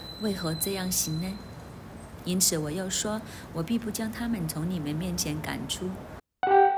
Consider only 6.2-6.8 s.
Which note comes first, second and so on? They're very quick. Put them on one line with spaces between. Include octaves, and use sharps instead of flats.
F#5 G4 G5